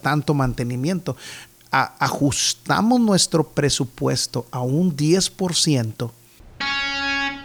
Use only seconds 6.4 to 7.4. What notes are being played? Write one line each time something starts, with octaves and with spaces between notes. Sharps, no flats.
C#4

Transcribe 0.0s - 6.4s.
tanto mantenimiento ajustamos nuestro presupuesto a un 10%